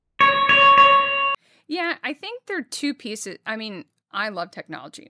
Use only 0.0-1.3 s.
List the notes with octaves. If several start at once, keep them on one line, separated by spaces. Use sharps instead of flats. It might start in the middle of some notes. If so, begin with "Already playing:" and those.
C#5
C#5
C#5